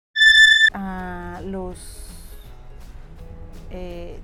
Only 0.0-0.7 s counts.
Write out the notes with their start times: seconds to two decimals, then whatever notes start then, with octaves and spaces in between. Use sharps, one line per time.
0.14 A6